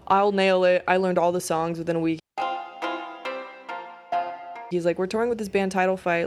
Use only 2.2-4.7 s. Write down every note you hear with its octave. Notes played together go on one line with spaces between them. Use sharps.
G#3 C4 F4 G5
E3 G#3 C4 F4
G3 C4 G4
F3 A#3 F4
C#3 F3 C4 F4 F5
A#3